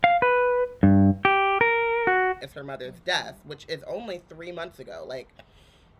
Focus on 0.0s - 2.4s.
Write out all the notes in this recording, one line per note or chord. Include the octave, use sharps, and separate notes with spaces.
F5
B4
G2
G4
A#4
F#4